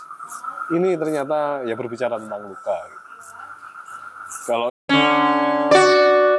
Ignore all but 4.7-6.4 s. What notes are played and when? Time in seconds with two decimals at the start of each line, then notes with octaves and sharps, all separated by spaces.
4.89 D3 C#4
5.71 F#4 D5